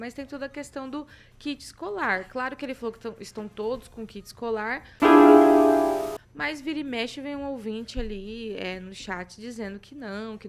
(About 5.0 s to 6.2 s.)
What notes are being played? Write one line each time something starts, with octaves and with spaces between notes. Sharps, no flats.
D4 E4 F4 G4 G#4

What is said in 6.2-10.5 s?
mas vira e mexe vem um ouvinte ali é, no chat dizendo que não, que